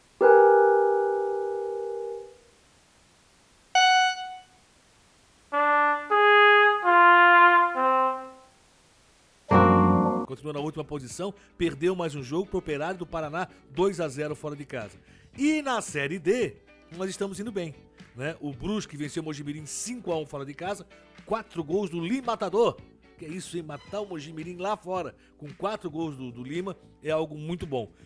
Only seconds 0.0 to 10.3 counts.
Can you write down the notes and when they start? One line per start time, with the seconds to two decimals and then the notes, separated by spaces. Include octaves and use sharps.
0.21 G4 A#4 B4 G#5
3.75 F#5
5.53 D4
6.12 G#4
6.85 F4
7.76 C4
9.51 F#2 F3 G3 A#3 C4 D4 F#4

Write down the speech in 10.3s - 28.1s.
Continua na última posição, perdeu mais um jogo pro Operário do Paraná, 2 a 0 fora de casa. E na Série D, nós estamos indo bem. Né? O Brusque venceu o Mojimirim 5 a 1 fora de casa, quatro gols do Lima Matador. Que é isso, hein? Matar o Mojimirim lá fora com quatro gols do, do Lima é algo muito bom.